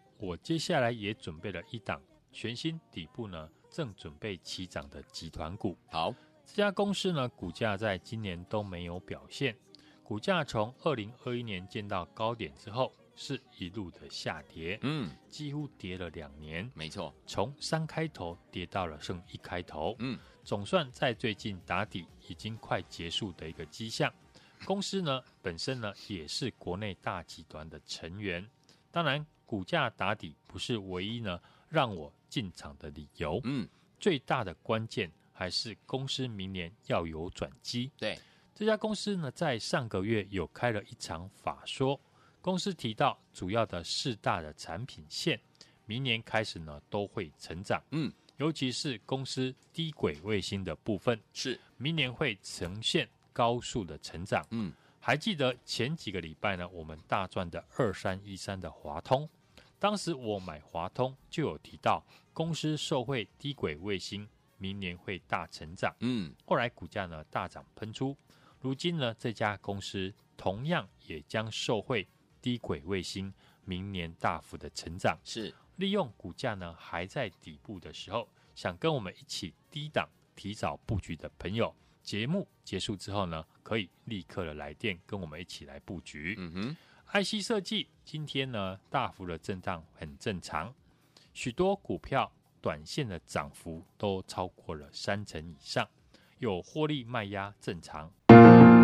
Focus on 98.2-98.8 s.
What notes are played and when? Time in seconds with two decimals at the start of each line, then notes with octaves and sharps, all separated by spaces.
98.29 A#2 F4
98.45 F3
98.61 A#2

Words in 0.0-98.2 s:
我接下来也准备了一档全新底部呢。正准备起涨的集团股，好，这家公司呢，股价在今年都没有表现，股价从二零二一年见到高点之后，是一路的下跌，嗯，几乎跌了两年，没错，从三开头跌到了剩一开头，嗯，总算在最近打底，已经快结束的一个迹象。公司呢本身呢也是国内大集团的成员，当然股价打底不是唯一呢让我。进场的理由，嗯，最大的关键还是公司明年要有转机。对，这家公司呢，在上个月有开了一场法说，公司提到主要的四大的产品线，明年开始呢都会成长。嗯，尤其是公司低轨卫星的部分，是明年会呈现高速的成长。嗯，还记得前几个礼拜呢，我们大赚的二三一三的华通。当时我买华通就有提到，公司受惠低轨卫星，明年会大成长。嗯，后来股价呢大涨喷出，如今呢这家公司同样也将受惠低轨卫星，明年大幅的成长。是利用股价呢还在底部的时候，想跟我们一起低档提早布局的朋友，节目结束之后呢，可以立刻的来电跟我们一起来布局。嗯哼。IC 设计今天呢大幅的震荡很正常，许多股票短线的涨幅都超过了三成以上，有获利卖压正常。